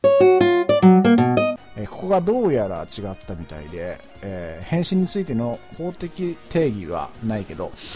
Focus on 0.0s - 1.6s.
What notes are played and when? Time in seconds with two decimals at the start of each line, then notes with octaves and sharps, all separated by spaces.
0.04 C#5
0.20 F#4
0.41 F4
0.69 D5
0.82 F#3
1.04 A#3
1.18 B2
1.37 D#5